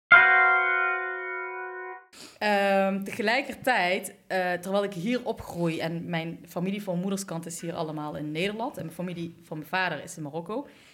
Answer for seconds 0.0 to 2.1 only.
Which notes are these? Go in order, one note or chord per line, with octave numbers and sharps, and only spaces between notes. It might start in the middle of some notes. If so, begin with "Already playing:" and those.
F#4 B4 C5 F5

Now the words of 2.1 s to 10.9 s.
Ehm, tegelijkertijd, eh, terwijl ik hier opgroei en mijn familie van moederskant is hier allemaal in Nederland en mijn familie van mijn vader is in Marokko,